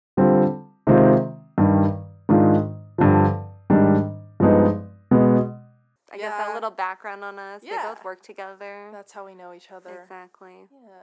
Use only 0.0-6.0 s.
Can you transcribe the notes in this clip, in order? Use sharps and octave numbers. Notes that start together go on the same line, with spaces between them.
D3 G3 C4 F4
C3 D#3 G#3 C4 F4
G2 D#3 G3
G#2 D#3 G#3 D4 F4
G2 D3 F3
G#2 D#3 G3 D4
G2 F3 G#3 B3 D#4
B2 G#3 B3